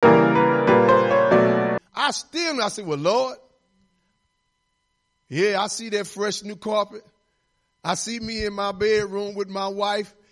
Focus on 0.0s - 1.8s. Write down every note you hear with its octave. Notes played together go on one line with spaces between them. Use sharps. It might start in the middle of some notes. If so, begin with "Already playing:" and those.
C#3 E3 G3 A#3 A#4
B4
A#2 G3 A#3 B4
C5
C#5
B2 F#3 A3 D5